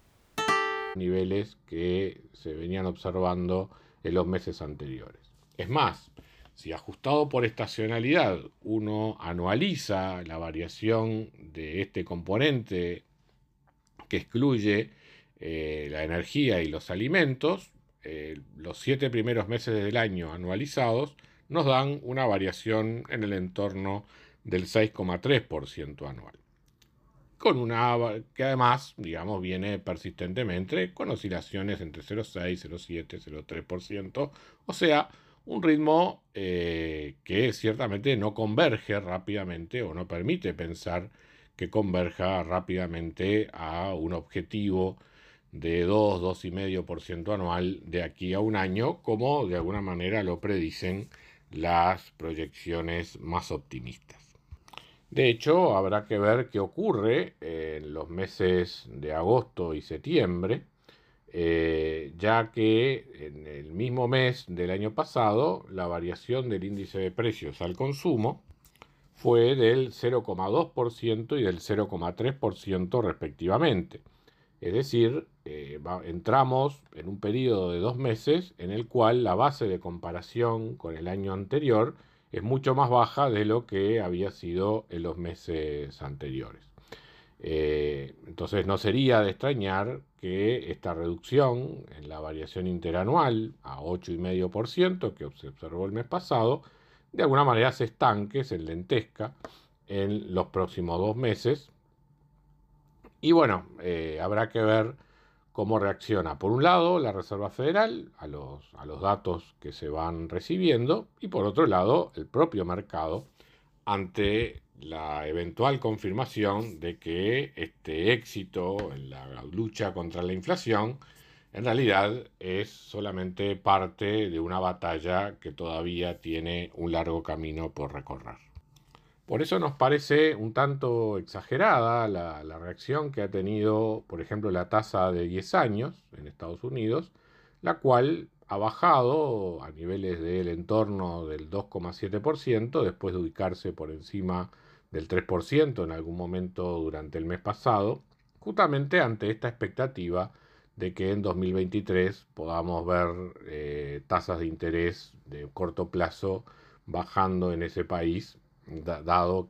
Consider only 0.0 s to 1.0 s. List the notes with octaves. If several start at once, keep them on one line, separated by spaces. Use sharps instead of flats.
A4
G4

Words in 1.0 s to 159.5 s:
niveles que se venían observando en los meses anteriores. Es más, si ajustado por estacionalidad uno anualiza la variación de este componente que excluye eh, la energía y los alimentos, eh, los siete primeros meses del año anualizados nos dan una variación en el entorno del 6,3% anual. con una que además, digamos, viene persistentemente con oscilaciones entre 0,6, 0,7, 0,3%, o sea, un ritmo eh, que ciertamente no converge rápidamente o no permite pensar que converja rápidamente a un objetivo de 2, 2,5% anual de aquí a un año, como de alguna manera lo predicen las proyecciones más optimistas. De hecho, habrá que ver qué ocurre en los meses de agosto y septiembre, eh, ya que en el mismo mes del año pasado la variación del índice de precios al consumo fue del 0,2% y del 0,3% respectivamente. Es decir, eh, entramos en un periodo de dos meses en el cual la base de comparación con el año anterior es mucho más baja de lo que había sido en los meses anteriores. Eh, entonces no sería de extrañar que esta reducción en la variación interanual a 8,5% que se observó el mes pasado, de alguna manera se estanque, se lentezca en los próximos dos meses. Y bueno, eh, habrá que ver cómo reacciona, por un lado, la Reserva Federal a los, a los datos que se van recibiendo y por otro lado, el propio mercado ante la eventual confirmación de que este éxito en la lucha contra la inflación en realidad es solamente parte de una batalla que todavía tiene un largo camino por recorrer. Por eso nos parece un tanto exagerada la, reacción que ha tenido, por ejemplo, la tasa de 10 años en Estados Unidos, la cual ha bajado a niveles del entorno del 2,7% después de ubicarse por encima del 3% en algún momento durante el mes pasado, justamente ante esta expectativa de que en 2023 podamos ver eh, tasas de interés de corto plazo bajando en ese país dado